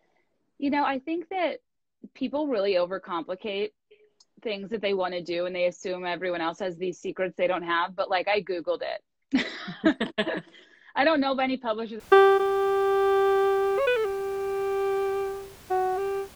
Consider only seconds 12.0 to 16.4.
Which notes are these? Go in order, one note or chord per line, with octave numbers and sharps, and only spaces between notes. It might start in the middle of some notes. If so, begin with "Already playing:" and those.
G4
G4
C#5
B4
A4
G4
F#4
G4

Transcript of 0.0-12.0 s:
You know i think that people really overcomplicate things that they want to do and they assume everyone else has these secrets they don't have but like i googled it I don't know of any publishers.